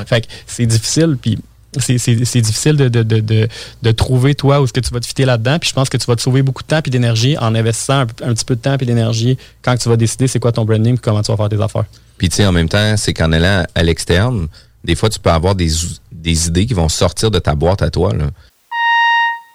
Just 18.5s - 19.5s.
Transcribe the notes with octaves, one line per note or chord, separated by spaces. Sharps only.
A#5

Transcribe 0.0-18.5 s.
Fait que c'est difficile. Puis c'est difficile de, de, de, de, trouver toi où est-ce que tu vas te fitter là-dedans. Puis je pense que tu vas te sauver beaucoup de temps et d'énergie en investissant un, petit peu de temps et d'énergie quand tu vas décider c'est quoi ton branding et comment tu vas faire tes affaires. Puis tu sais, en même temps, c'est qu'en allant à l'externe, des fois, tu peux avoir des, des idées qui vont sortir de ta boîte à toi. Là